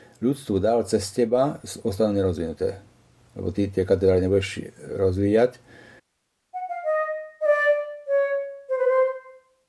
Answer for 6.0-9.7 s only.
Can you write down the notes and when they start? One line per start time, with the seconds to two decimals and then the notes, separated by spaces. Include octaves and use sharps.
6.54 F#5
6.69 F5
6.84 D#5
7.41 D#5
7.46 D5
8.08 C#5
8.69 C5
8.78 B4
8.87 C5